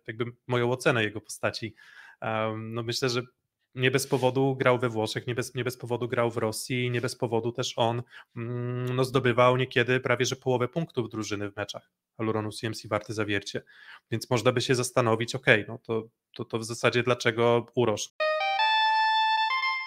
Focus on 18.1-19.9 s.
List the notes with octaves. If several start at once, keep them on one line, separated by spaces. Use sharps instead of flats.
D#5
G5
A5
A5
C6
C6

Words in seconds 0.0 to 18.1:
jakby moją ocenę jego postaci. No myślę, że nie bez powodu grał we Włoszech, nie bez, nie bez powodu grał w Rosji, nie bez powodu też on mm, no, zdobywał niekiedy prawie że połowę punktów drużyny w meczach Aluronu CMC Warty Zawiercie. Więc można by się zastanowić, ok, no to, to, to w zasadzie dlaczego Urosz?